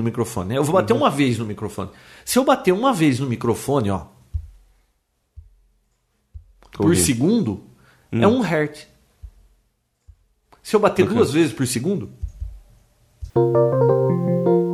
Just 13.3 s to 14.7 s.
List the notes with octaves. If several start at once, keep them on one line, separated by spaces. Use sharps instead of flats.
C3 F4 A#4
C3 A#4 D5
C3 C5
A#4
C3 G4 C5
F3
F3
F3 F4 A#4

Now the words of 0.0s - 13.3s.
microfone. né? Eu vou bater uma vez no microfone. Se eu bater uma vez no microfone, ó, por ouvindo. segundo, Hum. é um hertz. Se eu bater duas vezes por segundo,